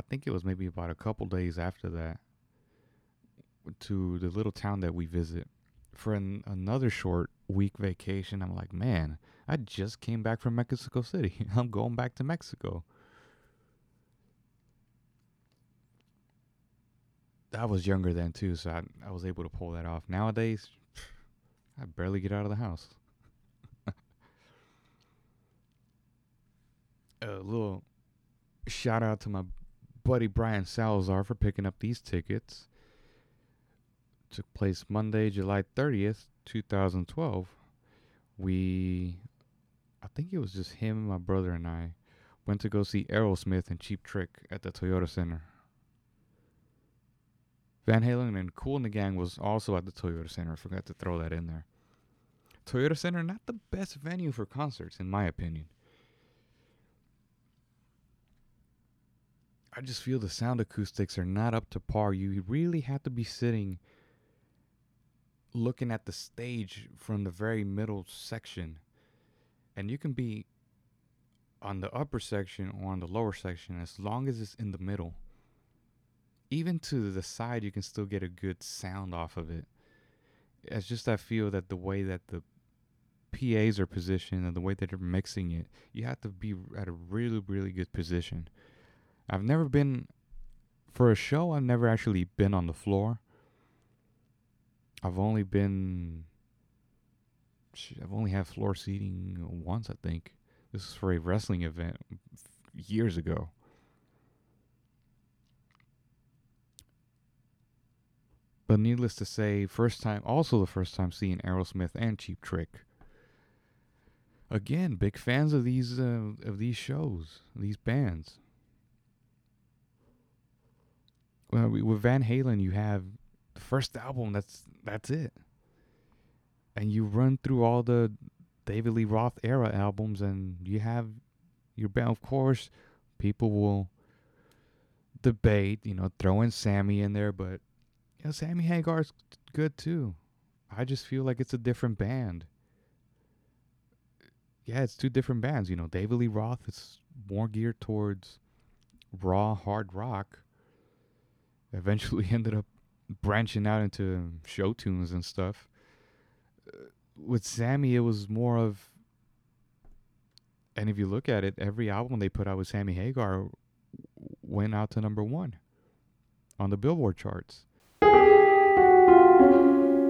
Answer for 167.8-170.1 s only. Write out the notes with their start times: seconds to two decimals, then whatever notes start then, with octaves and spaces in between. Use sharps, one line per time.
168.02 G#4
168.13 G4
168.77 F#4
169.08 F4
169.39 C#4